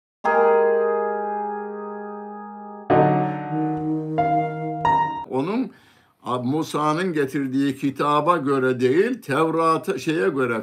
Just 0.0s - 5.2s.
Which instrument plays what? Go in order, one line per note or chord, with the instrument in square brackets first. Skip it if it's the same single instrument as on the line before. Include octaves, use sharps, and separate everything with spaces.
[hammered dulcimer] G#3 G4 G#4 A#4
[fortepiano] D3 F#3 D#4
[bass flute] D#3
[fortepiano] F5
A#5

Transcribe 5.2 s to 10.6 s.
onun Musa'nın getirdiği kitaba göre değil, Tevrat'a şeye göre,